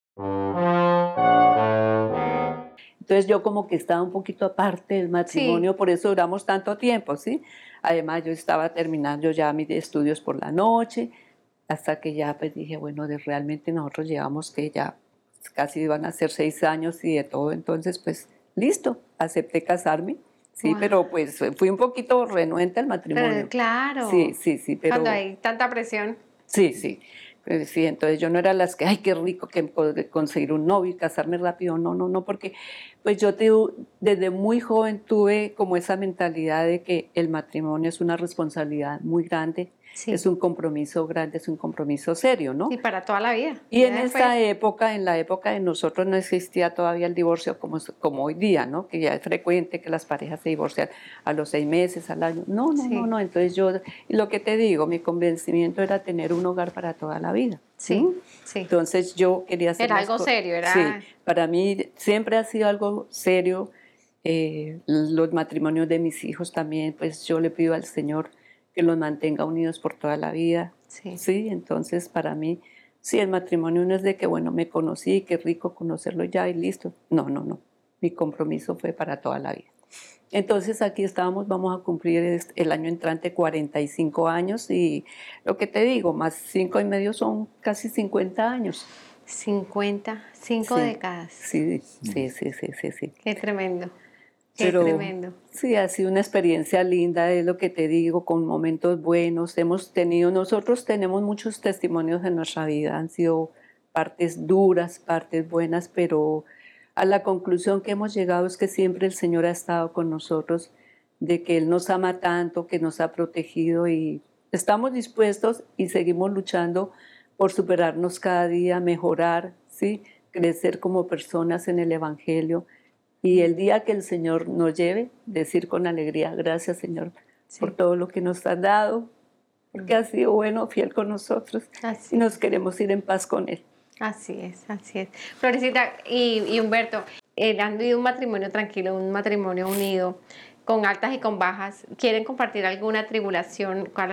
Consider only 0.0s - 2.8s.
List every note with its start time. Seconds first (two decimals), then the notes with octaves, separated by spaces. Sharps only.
0.17 G2
0.53 F3
1.15 A#1 D4 C#5 F#5
1.55 A2
2.10 D#2 G#2 C3 D#3 B3